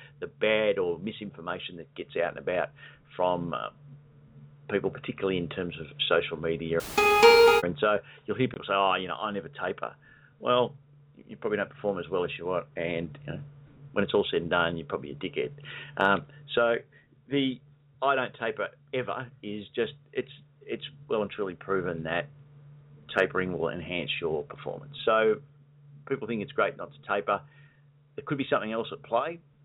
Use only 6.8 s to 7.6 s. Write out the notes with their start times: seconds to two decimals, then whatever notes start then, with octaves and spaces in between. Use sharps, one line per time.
6.98 G#4
7.23 A#4
7.47 G#4